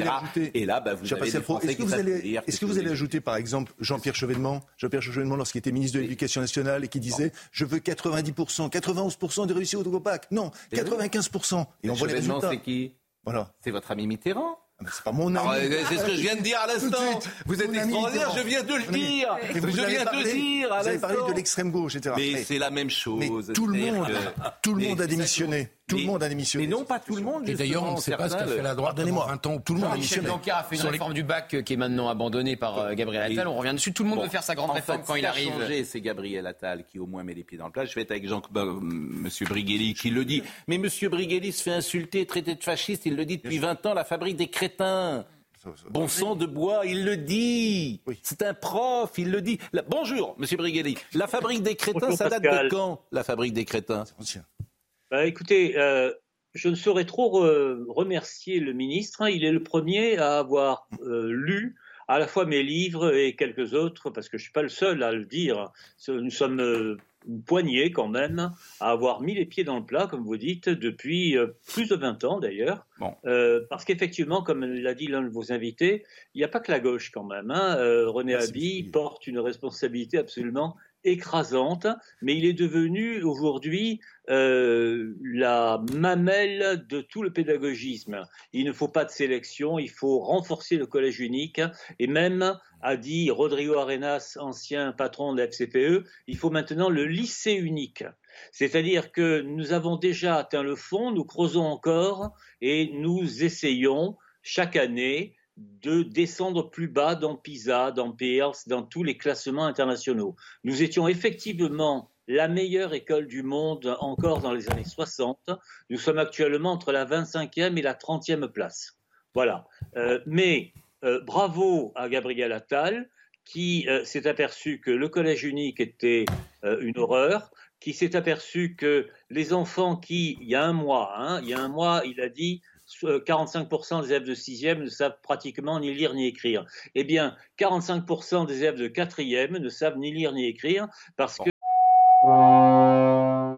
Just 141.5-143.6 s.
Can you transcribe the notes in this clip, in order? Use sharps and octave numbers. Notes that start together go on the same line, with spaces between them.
F#5
C3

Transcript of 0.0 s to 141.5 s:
allez ajouter- Et là, bah, vous avez des Français Est-ce que vous allez, est-ce que vous allez ajouter, par exemple, Jean-Pierre Chevènement, Jean-Pierre Chevènement, lorsqu'il était ministre de l'Éducation nationale et qui disait Je veux 90%, 91% de réussite au bac. Non, 95%. Et on voit les résultats. c'est qui? Voilà. C'est votre ami Mitterrand mais C'est pas mon ami. Alors, C'est ce que je viens de dire à l'instant. Vous êtes extraordinaire, je viens de le dire. Vous Je avez viens parlé- le dire à Vous avez parlé l'instant. de l'extrême gauche, etc. Mais Mais- c'est la même chose. mais tout le C'est-à-dire monde, que- tout le Mais- monde a démissionné. Tout le monde a démissionné. Mais non, pas tout le monde. Et d'ailleurs, on ne sait pas ce qu'a fait la droite pendant un temps. Tout le monde a Michel démissionné. Blanquer a fait une Sur les- réforme du bac euh, qui est maintenant abandonnée par euh, Gabriel Attal. On revient dessus. Tout le monde Bon, veut faire sa grande en réforme fait, quand ce il qui a arrive. changé, c'est Gabriel Attal qui au moins met les pieds dans le plat. Je vais être avec Jean, bah, euh, Monsieur Brigelli qui le dit. Mais Monsieur Brigelli se fait insulter, traiter de fasciste. Il le dit depuis 20 ans. La fabrique des crétins. Bon sang de bois, il le dit. Oui. C'est un prof, il le dit. La- Bonjour, Monsieur Brigelli. La fabrique des crétins, Bonjour, ça date Pascal. de quand La fabrique des crétins? Ancien. Bah, écoutez, euh, je ne saurais trop re- remercier le ministre. hein. Il est le premier à avoir euh, lu à la fois mes livres et quelques autres, parce que je suis pas le seul à le dire. Ce- Nous sommes euh, une poignée quand même à avoir mis les pieds dans le plat, comme vous dites, depuis euh, plus de 20 ans d'ailleurs. Bon. Euh, parce qu'effectivement, comme l'a dit l'un de vos invités, il n'y a pas que la gauche quand même. hein. Euh, René Merci, porte une responsabilité absolument écrasante, mais il est devenu aujourd'hui euh, la mamelle de tout le pédagogisme. Il ne faut pas de sélection, il faut renforcer le collège unique et même, a dit Rodrigo Arenas, ancien patron de la FCPE, il faut maintenant le lycée unique. C'est-à-dire que nous avons déjà atteint le fond, nous creusons encore et nous essayons chaque année de descendre plus bas dans PISA, dans Peirce, dans tous les classements internationaux. Nous étions effectivement la meilleure école du monde encore dans les années 60. Nous sommes actuellement entre la 25e et la 30e place. Voilà. Euh, mais euh, bravo à Gabriel Attal qui euh, s'est aperçu que le collège unique était une horreur, qui s'est aperçu que les enfants qui, il y a un mois, hein, il y a un mois, il a dit 45% des élèves de 6e ne savent pratiquement ni lire ni écrire. Eh bien, 45% des élèves de 4e ne savent ni lire ni écrire parce que